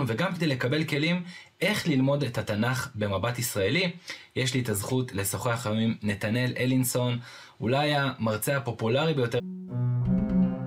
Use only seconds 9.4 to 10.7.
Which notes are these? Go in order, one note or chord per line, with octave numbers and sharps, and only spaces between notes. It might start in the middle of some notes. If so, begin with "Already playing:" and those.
Already playing: F#3
B2
C3 F#3
G#3
F#3
F3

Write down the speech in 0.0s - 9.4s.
וגם כדי לקבל כלים איך ללמוד את התנ"ך במבט ישראלי, יש לי את הזכות לשוחח היום עם נתנאל אלינסון, אולי המרצה הפופולרי ביותר